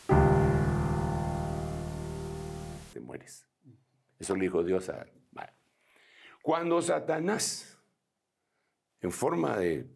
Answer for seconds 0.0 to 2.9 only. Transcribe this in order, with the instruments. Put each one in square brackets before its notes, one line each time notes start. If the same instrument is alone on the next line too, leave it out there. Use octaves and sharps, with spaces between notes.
[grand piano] D#1 C#2 G4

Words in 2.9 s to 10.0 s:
te mueres. Eso le dijo Dios a... Cuando Satanás, en forma de